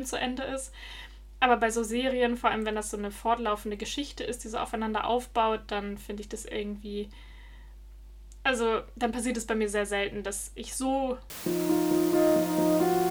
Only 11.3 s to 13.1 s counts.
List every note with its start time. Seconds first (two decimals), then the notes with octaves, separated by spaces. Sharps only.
11.46 F3 D#4
11.69 F4
11.91 F3
12.13 D#4 F4
12.36 F3
12.47 D#4
12.58 F3
12.80 F4 F#4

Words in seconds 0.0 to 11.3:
zu Ende ist. Aber bei so Serien, vor allem wenn das so eine fortlaufende Geschichte ist, die so aufeinander aufbaut, dann finde ich das irgendwie. Also, dann passiert es bei mir sehr selten, dass ich so